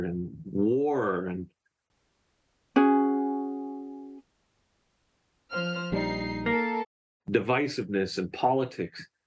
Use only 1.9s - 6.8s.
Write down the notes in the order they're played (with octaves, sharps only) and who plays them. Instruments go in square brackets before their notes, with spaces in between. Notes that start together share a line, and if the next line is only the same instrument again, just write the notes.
[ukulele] C#4 F#4 G#4
[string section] F3 C5 F6
[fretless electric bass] A#1 G3 [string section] D#4 C7
[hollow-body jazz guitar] A#3 [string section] A4 A#4